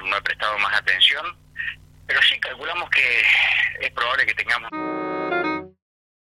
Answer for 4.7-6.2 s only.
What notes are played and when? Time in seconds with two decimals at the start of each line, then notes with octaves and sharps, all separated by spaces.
4.72 F2 D#3 F#3 D#4
5.31 F4
5.43 D#4